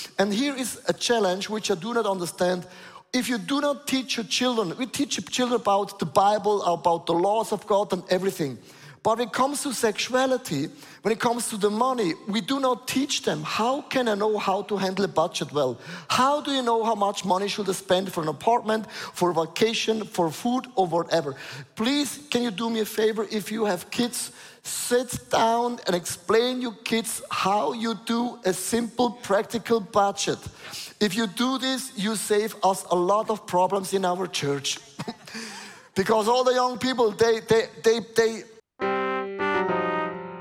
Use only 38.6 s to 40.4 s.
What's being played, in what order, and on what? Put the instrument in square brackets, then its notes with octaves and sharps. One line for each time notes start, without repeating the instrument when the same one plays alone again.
[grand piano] G3 [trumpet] C4
[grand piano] G3 [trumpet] D4
[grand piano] F#3
[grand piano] F3 [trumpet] D#4